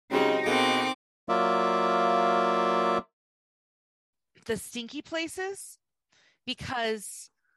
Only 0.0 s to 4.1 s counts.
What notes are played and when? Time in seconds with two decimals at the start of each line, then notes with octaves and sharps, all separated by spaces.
0.12 C#3 F#3 G#3 C4 D#4 G4
0.46 B2 A#3 C4 G#4 A4 D6
1.29 F#3 A#3 F4 D5 E5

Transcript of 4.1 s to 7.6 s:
the stinky places because,